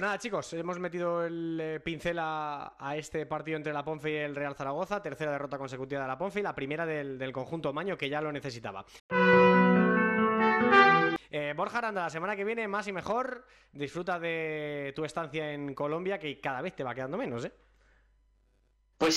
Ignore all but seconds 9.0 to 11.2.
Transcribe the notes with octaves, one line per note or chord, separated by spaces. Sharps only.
F#3 B4
F#3
B3
A3
A4
A3
F#4 A4
B3
G4
E3